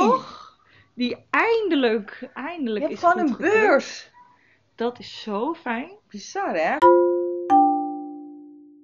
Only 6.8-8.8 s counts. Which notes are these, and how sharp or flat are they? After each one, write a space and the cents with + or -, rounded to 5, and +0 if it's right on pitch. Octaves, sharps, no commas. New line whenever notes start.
F4 +10 C5 +0 B5 -10
D4 +0 G5 +0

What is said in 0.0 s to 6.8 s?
nog. Die eindelijk, eindelijk Je hebt is gewoon een beurs. Dat is zo fijn. Bizar hè?